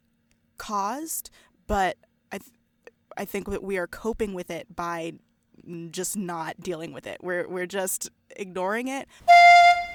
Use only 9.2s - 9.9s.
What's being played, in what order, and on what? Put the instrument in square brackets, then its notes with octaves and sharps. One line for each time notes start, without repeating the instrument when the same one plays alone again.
[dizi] F5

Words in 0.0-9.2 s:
caused, but I, th- I think that we are coping with it by just not dealing with it. We're we're just ignoring it.